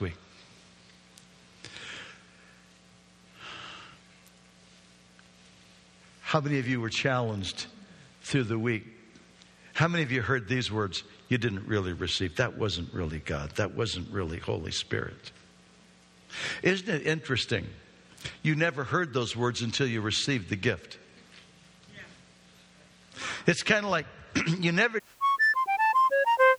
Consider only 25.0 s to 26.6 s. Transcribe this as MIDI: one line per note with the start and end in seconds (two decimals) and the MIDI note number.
25.22 25.35 85
25.39 25.52 93
25.55 25.63 84
25.67 25.76 79
25.78 25.92 81
25.94 26.07 84
26.11 26.23 73
26.26 26.36 82
26.38 26.51 72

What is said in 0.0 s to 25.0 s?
week. How many of you were challenged through the week? How many of you heard these words? You didn't really receive. That wasn't really God. That wasn't really Holy Spirit. Isn't it interesting? You never heard those words until you received the gift. It's kind of like you never